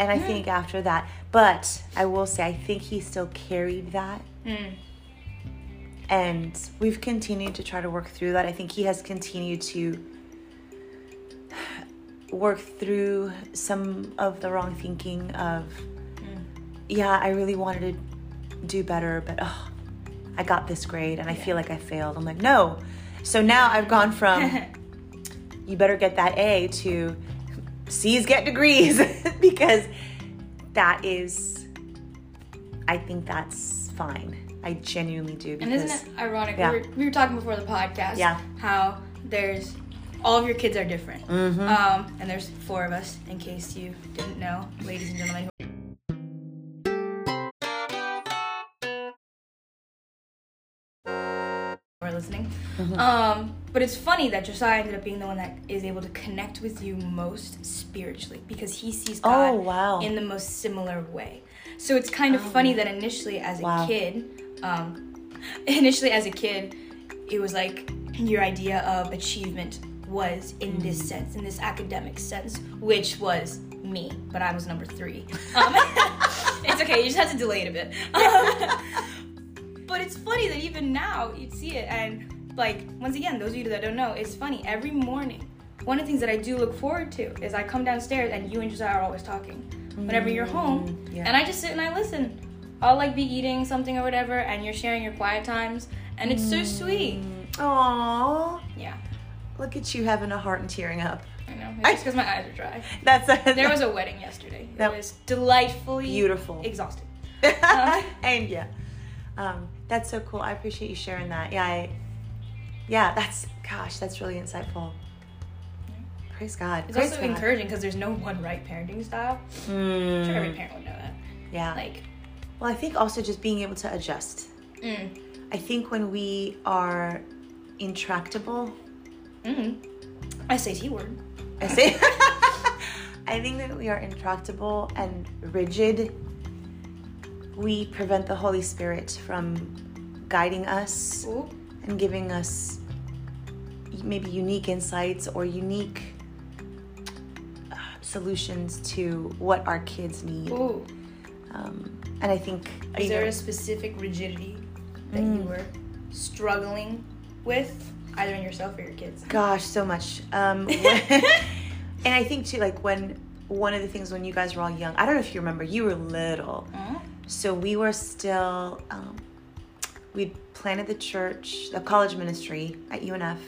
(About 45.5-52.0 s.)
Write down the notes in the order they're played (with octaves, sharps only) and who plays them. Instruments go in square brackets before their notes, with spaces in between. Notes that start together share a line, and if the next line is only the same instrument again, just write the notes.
[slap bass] C2 G#2 B2
D#3 E3 C4
[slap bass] G3 A3 [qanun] G4 A4
[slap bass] C3 [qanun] C4 B5 C6
[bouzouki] A#3 D4
B3 G4
F#4 A4
B3
[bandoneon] F#2 F#3 A#4 C5 A#5